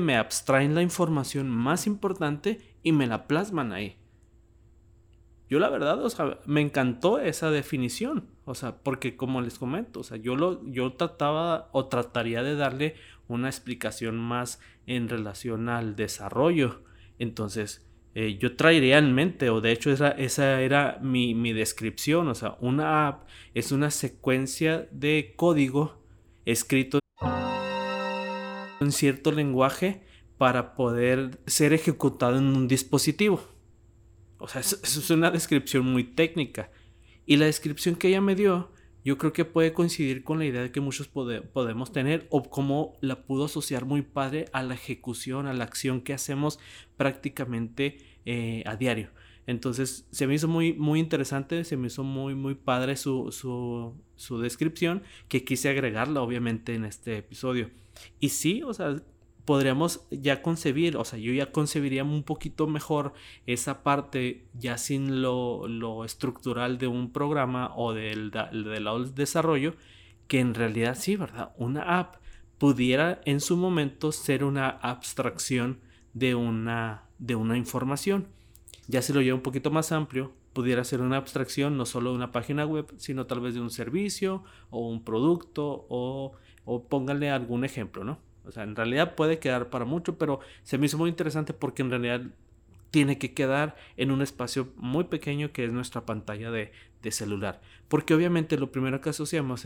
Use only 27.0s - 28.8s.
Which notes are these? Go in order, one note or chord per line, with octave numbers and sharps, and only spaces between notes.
F#2 D3 G3 B3 C5 A#5 E6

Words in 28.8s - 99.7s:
en cierto lenguaje para poder ser ejecutado en un dispositivo. O sea, eso es una descripción muy técnica. Y la descripción que ella me dio yo creo que puede coincidir con la idea que muchos podemos tener o cómo la pudo asociar muy padre a la ejecución, a la acción que hacemos prácticamente eh, a diario. Entonces se me hizo muy, muy interesante, se me hizo muy, muy padre su, su, descripción que quise agregarla obviamente en este episodio. Y sí, o sea, podríamos ya concebir, o sea, yo ya concebiría un poquito mejor esa parte ya sin lo, estructural de un programa o del, del, desarrollo, que en realidad sí, ¿verdad? Una app pudiera en su momento ser una abstracción de una, de una información. Ya se lo lleva un poquito más amplio, pudiera ser una abstracción no solo de una página web, sino tal vez de un servicio o un producto o, o pónganle algún ejemplo, ¿no? O sea, en realidad puede quedar para mucho, pero se me hizo muy interesante porque en realidad tiene que quedar en un espacio muy pequeño que es nuestra pantalla de, de, celular. Porque obviamente lo primero que asociamos